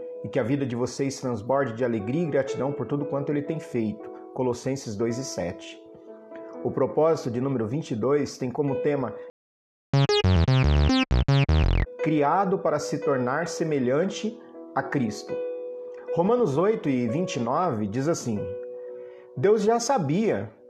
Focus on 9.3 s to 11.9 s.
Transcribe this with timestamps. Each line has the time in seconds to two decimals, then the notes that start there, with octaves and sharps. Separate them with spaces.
9.93 C#3
10.09 G#4
10.24 F#2
10.36 E2
10.48 C3
10.64 D2
10.76 D2
10.89 C4
11.11 B1
11.28 C#3
11.49 D#2
11.63 F1